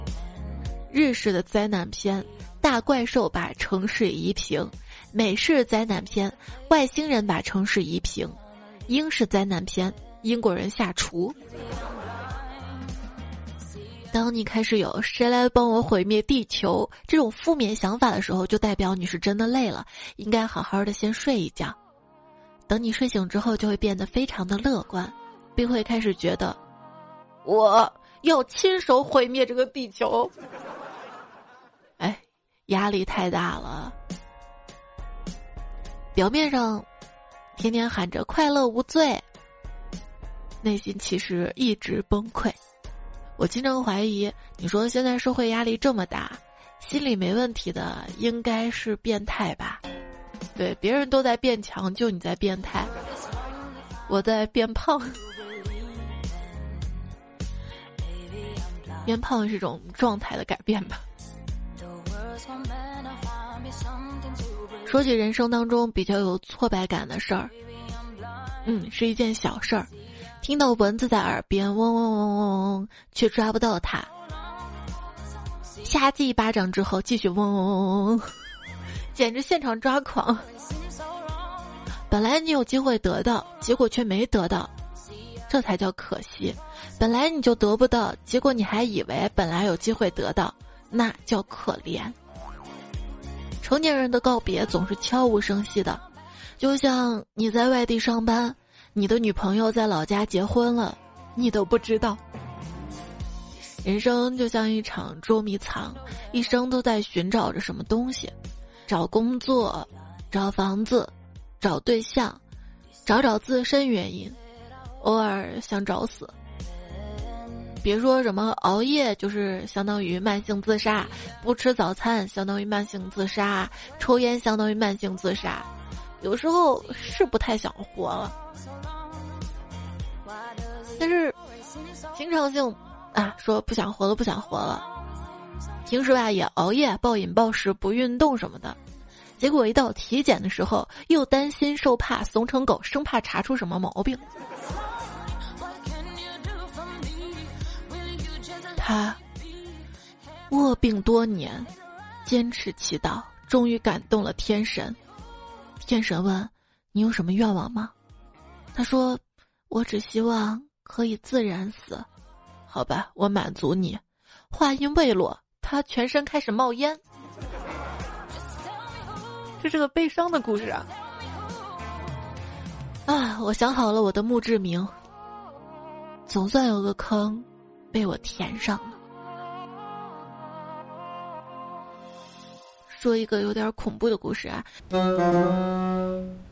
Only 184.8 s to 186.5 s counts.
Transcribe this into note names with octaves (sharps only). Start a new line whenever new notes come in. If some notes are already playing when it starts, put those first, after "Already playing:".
F#3
F3
F3
F#3